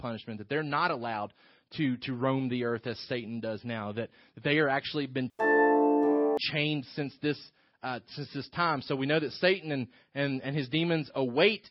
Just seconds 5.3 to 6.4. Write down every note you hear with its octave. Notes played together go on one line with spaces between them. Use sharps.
D3 F3 A3 A5
D3 G3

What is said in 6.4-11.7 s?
chained since this, uh, since this time. So we know that Satan and, and, and his demons await